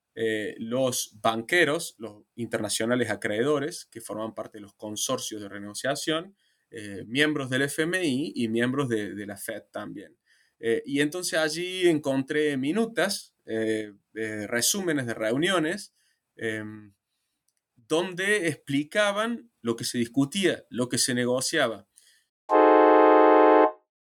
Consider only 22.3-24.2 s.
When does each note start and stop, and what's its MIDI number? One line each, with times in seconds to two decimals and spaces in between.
22.51 23.64 63
22.51 23.64 66
22.51 23.64 68
22.51 23.64 69
22.51 23.64 72